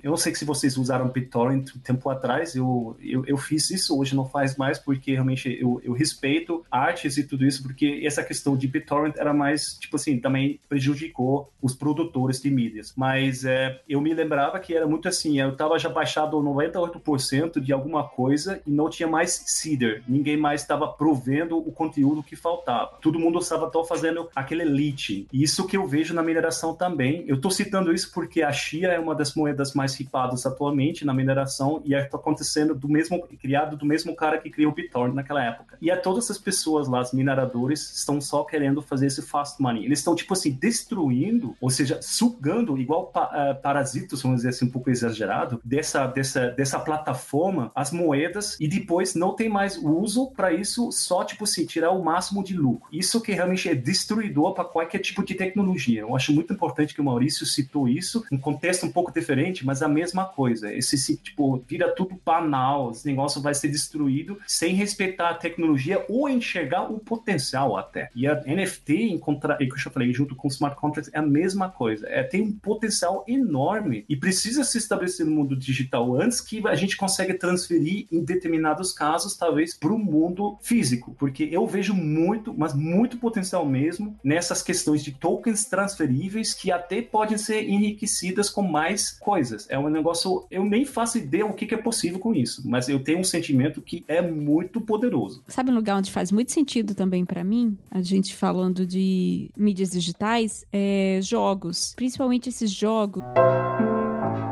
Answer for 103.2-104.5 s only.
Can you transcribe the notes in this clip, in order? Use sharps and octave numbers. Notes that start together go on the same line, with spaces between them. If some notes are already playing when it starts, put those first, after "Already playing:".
Already playing: B2
B1 C5 E5
A3
A1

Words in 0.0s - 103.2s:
Eu não sei se vocês usaram BitTorrent um tempo atrás, eu, eu, eu fiz isso, hoje não faz mais, porque realmente eu, eu respeito artes e tudo isso, porque essa questão de BitTorrent era mais, tipo assim, também prejudicou os produtores de mídias. Mas é, eu me lembrava que era muito assim, eu estava já baixado 98% de alguma coisa e não tinha mais seeder, ninguém mais estava provendo o conteúdo que faltava. Todo mundo estava fazendo aquele leeching. Isso que eu vejo na mineração também. Eu estou citando isso porque a Xia é uma das moedas mais ripadas atualmente na mineração e está acontecendo do mesmo, criado do mesmo cara que criou o BitTorrent naquela época. E a todas as pessoas lá, os mineradores, estão só querendo fazer esse fast money. Eles estão, tipo assim, destruindo, ou seja, sugando, igual pa, uh, parasitos, vamos dizer assim, um pouco exagerado, dessa, dessa, dessa plataforma, as moedas, e depois não tem mais uso para isso, só, tipo assim, tirar o máximo de lucro. Isso que realmente é destruidor para qualquer tipo de tecnologia. Eu acho muito importante que o Maurício citou isso, um contexto um pouco diferente, mas a mesma coisa. Esse, tipo, vira tudo banal, esse negócio vai ser destruído sem respeitar a tecnologia ou enxergar o potencial até. E a NFT, em contra... que eu já falei, junto com o smart contracts, é a mesma coisa. É, tem um potencial enorme e precisa se estabelecer no mundo digital antes que a gente consiga transferir em determinados casos, talvez, para o mundo físico. Porque eu vejo muito, mas muito potencial mesmo nessas questões de tokens transferíveis que até podem ser enriquecidas com mais coisas. É um negócio, eu nem faço ideia o que, que é possível com isso, mas eu tenho um sentimento que é muito poderoso. Sabe um lugar onde faz muito sentido também para mim, a gente falando de mídias digitais, é jogos, principalmente esses jogos